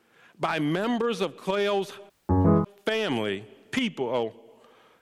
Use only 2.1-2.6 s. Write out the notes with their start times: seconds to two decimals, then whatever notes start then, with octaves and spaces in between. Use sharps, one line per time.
2.29 F#2
2.44 E3 G#3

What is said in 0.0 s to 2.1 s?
by members of Chloe's